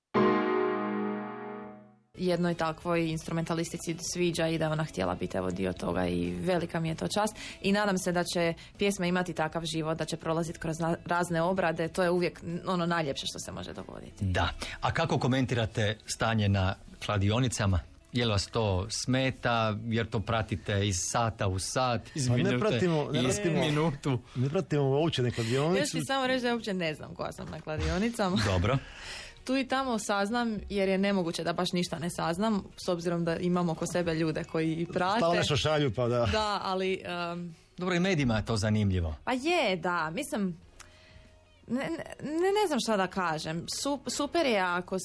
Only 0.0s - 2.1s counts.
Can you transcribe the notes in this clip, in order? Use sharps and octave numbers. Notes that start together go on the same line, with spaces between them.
B2 G#3 A#3 D#4 C6